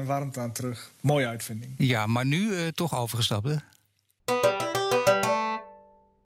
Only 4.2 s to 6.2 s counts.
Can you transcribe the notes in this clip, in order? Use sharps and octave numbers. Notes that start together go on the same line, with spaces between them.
B3
G3
E4
G4
B3
G3
A3